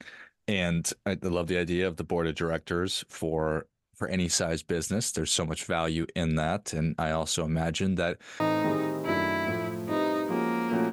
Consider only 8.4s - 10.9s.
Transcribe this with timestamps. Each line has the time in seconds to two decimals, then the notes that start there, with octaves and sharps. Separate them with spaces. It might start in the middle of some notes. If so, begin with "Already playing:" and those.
Already playing: A2 E3 A3 C4 D#4
8.64 D#3 G3 C4 E4 G#4
9.05 F#2 D#3 F#3 A3 D4 E4
9.46 A2 F3 A3
9.88 G3 C4 D#4 E4 G4 B4
10.29 F3 G#3 A#3 C#4 F#4
10.70 A#2 F3 A3 C#4 F#4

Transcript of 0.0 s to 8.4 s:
And I love the idea of the board of directors for for any size business. There's so much value in that, and I also imagine that